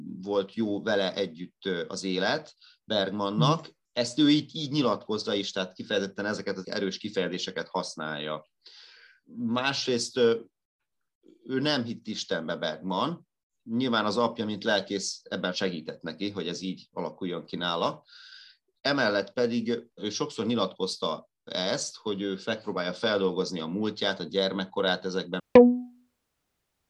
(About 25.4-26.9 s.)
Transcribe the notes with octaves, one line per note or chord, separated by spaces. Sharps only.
B3